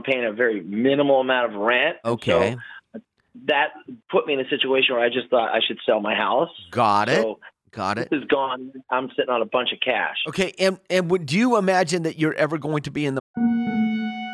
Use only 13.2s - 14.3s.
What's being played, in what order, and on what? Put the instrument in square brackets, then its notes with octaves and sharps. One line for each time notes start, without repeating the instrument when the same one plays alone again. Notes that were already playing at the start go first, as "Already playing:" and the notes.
[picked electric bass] A#3 [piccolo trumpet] F#5
[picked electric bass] A3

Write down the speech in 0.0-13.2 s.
paying a very minimal amount of rent. Okay, So that put me in a situation where I just thought I should sell my house. got it, So got it. this is gone. I'm sitting on a bunch of cash. Okay, and and would do you imagine that you're ever going to be in the